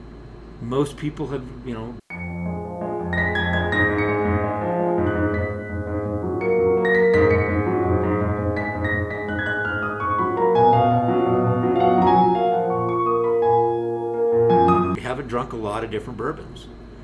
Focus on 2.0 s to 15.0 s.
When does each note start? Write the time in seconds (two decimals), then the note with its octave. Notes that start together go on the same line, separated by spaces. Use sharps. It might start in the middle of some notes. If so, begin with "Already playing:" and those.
2.10 F2 C#7
2.28 F2
2.46 G#3
2.64 F3
2.81 G#3
2.99 F2
3.13 A#6
3.17 G#3 B6
3.35 F2 G#6
3.53 G#3 G#6
3.72 G#2 A#6
3.90 G#2
3.98 C#7
4.08 G#3
4.25 G#2
4.44 G#3
4.61 F3
4.79 G#3
4.98 G#2
5.07 F#6
5.15 G#2
5.33 G#2 B6
5.52 G#2
5.70 G#2
5.87 G#2
6.06 G#2
6.23 F#3
6.41 A#3 C#7
6.59 F#3
6.77 A#3
6.85 A#6
6.95 A#3 B6
7.14 G#2 B6
7.31 G#2 C#7
7.49 G#2
7.66 F#3
7.85 G#2
8.03 G#2
8.21 G#2
8.39 G#2
8.57 G#3 B6
8.75 G#2
8.84 A#6
8.93 G#2
9.10 G#3 B6
9.28 G#2 F#6
9.39 G#6
9.46 G#3 F#6
9.65 G#2 F6
9.82 G#3 D#6
10.00 G#2 C#6
10.19 F#3 B5
10.36 A#3 A#5
10.55 B2 G#5
10.72 B2 F5
10.91 B2
11.08 F#3
11.26 B2
11.44 B2
11.63 F#3
11.76 F5
11.80 B2 F#5
11.98 F#3 A#5
12.07 G#5
12.17 F#3
12.34 A#3 F5
12.52 F3 F#5
12.70 A#2 C#6
12.88 A#2 C#6
13.06 A#3 D#6
13.24 A#3 B5
13.42 A#2 G#5
13.61 A#2
13.78 A#3
13.96 A#3
14.14 A#3
14.32 A#2
14.50 F#2 G#5
14.68 F#2 D#6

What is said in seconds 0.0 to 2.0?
Most people have, you know,